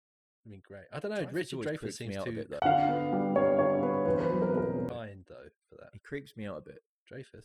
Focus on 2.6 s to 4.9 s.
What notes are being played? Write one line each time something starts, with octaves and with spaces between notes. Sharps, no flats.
F#5
D3 F5
B3
G3
G2 C#5
D3 C#5
B3 B4
E2 B4
C5
B4
F#3
A#4
B4
B2 A#4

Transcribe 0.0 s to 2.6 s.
I mean, great. I don't know. Dreyfuss Richard Dreyfuss seems too bit, though.